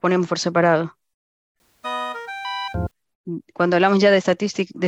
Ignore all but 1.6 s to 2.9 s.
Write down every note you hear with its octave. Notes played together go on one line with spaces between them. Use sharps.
B3 D#5 D#6
A#4
G5
B5
E2 G#2 F3